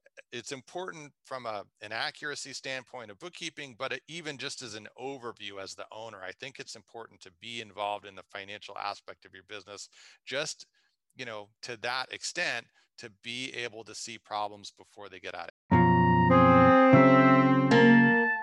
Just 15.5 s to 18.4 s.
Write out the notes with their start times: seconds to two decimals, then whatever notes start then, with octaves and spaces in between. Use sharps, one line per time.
15.72 F#2 B2 F3 A#5
16.31 C4 G#4
16.93 C#3 F#3 E5
17.71 A#3 A5